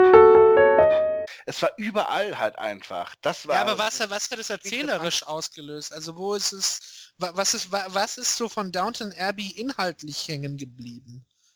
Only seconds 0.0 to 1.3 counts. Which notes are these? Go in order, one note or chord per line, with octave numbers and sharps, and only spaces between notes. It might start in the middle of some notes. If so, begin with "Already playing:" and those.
Already playing: F#4
A4
A4
C#5
D#5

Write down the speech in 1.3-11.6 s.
Es war überall halt einfach. Das war. Ja, aber was, was hat es erzählerisch ausgelöst? Also wo ist es, was ist, was ist so von Downton Abbey inhaltlich hängen geblieben?